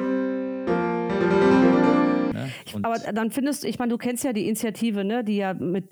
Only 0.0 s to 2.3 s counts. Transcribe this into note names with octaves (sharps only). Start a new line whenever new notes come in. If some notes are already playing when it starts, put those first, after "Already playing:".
Already playing: G3 C4
F3 A#3
G3
F3
G3
G3 C4
G3 C4
F3 A#3
A#3 D4
A#3 D4